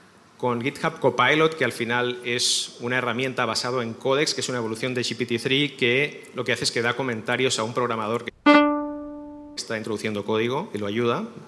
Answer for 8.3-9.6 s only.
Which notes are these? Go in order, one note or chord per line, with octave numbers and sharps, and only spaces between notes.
D4